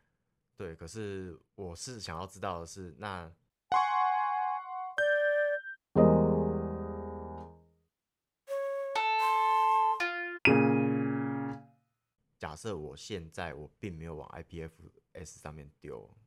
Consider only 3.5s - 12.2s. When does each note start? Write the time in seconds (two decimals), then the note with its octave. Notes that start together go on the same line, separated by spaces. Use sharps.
3.72 F#5 G#5 C6 C#6
4.98 D5 G6
5.96 E2 G3 G#3 A#4 C5 D#5
8.49 C#5
8.95 A4
9.21 C6
10.00 F4
10.45 A#2 C#3 D#7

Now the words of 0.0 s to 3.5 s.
对，可是我是想要知道的是，那